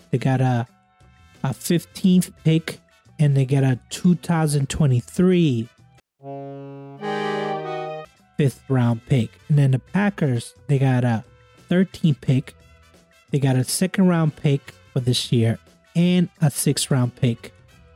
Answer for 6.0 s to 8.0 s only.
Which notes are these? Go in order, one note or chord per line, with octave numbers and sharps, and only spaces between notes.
C#3
D#3 G#3 G4 D5 G5
F#4 D#5